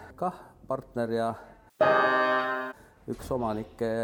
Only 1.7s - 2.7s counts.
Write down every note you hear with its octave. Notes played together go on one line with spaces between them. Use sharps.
C3 D#5 G#5